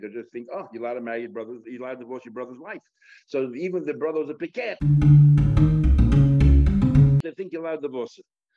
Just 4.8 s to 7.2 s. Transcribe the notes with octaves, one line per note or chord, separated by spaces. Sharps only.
D3
D3
A1
D#3
C2
A#1
C#3
C#2
G3
C3
C#3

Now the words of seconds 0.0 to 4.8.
They just think, oh, you're allowed to marry your brother, you're allowed to divorce your brother's wife. So even if the brother was a Piket,